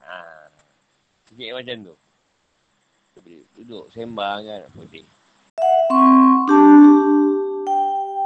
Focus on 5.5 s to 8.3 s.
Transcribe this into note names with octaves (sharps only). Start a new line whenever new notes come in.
E5 F#5
C4 C6 C#6
D4 G4 A5
G4
G5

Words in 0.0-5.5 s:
Ha. Sikit macam tu. Dia boleh duduk sembang kan. Boleh.